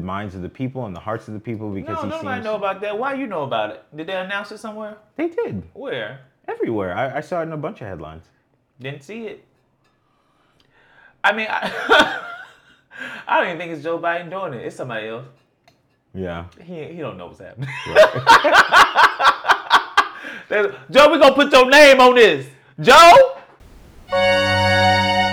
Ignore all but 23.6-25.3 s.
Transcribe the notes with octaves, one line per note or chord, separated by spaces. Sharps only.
G2 C#5 F#5 A#5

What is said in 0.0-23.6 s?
minds of the people and the hearts of the people because No, he nobody seems know about that. Why you know about it? Did they announce it somewhere? they did Where? everywhere. I, I saw it in a bunch of headlines. Didn't see it. I mean, I, I don't even think it's Joe Biden doing it. It's somebody else. Yeah. He he don't know what's happening. There's- Joe, we gonna put your name on this. Joe,